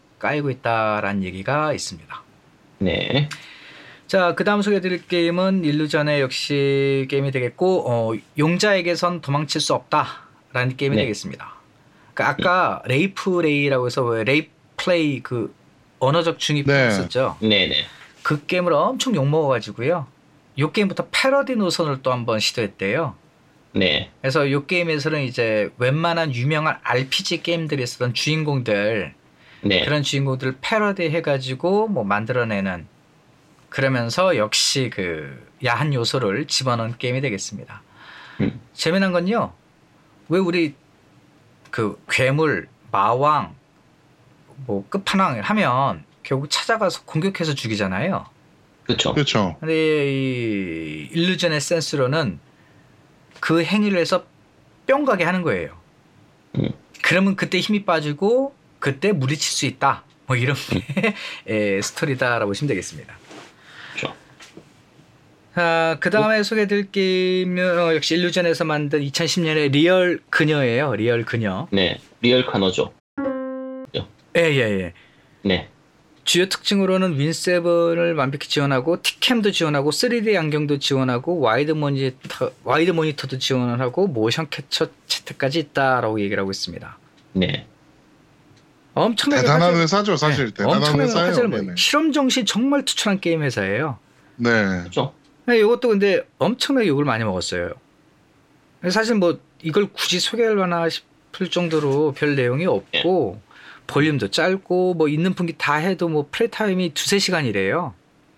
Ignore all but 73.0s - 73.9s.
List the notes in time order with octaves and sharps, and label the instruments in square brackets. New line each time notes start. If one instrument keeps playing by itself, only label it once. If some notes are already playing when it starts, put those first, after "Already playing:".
[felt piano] C#4
C4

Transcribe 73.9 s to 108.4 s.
그죠? 예, 예, 예. 네. 주요 특징으로는 윈7을 완벽히 지원하고 티캠도 지원하고 3D 안경도 지원하고 wide 모니터 wide 모니터도 지원을 하고 모션 캡처 채택까지 있다라고 얘기를 하고 있습니다. 네. 엄청나게 대단한 회사죠, 사실. 네, 대단한 회사예요. 네네. 실험 정신 정말 투철한 게임 회사예요. 네. 그죠? 네, 이것도 근데 엄청나게 욕을 많이 먹었어요. 사실 뭐 이걸 굳이 소개하려나 싶을 정도로 별 내용이 없고 볼륨도 짧고 뭐 있는 분기 다 해도 뭐 플레이 타임이 두세 시간이래요.